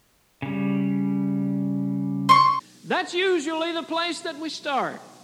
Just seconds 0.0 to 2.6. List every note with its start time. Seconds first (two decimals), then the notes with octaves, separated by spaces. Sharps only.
0.42 C#3 G3
2.29 C6 C#6